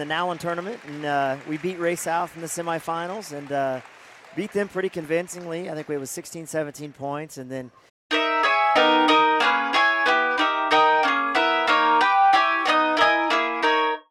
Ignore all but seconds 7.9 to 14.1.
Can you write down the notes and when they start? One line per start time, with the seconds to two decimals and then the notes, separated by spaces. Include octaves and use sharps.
8.11 D#4 A#4 E5
8.43 G#4 C#5 E5 G#5
8.76 B3 D#4 G4 A#4
9.08 D#4 A#4 D#5
9.40 A#3 C#4 G#4 B4
9.73 E4 G#4 C#5 G#5
10.06 B3 E4 G4
10.38 D#4 G4 A#4 E5
10.71 D#4 A#4 D#5 G5
11.03 A#3 C#4 G#4
11.35 B3 E4 A#4 E5
11.67 A#3 D#4 A#4 C#5
12.01 G4 B4 G5
12.33 E4 G4 C#5 G#5
12.65 B3 D#4 A#4 D#5
12.97 E4 A#4 D#5 G#5
13.30 A#3 E4 G#4
13.63 D#4 A#4 C#5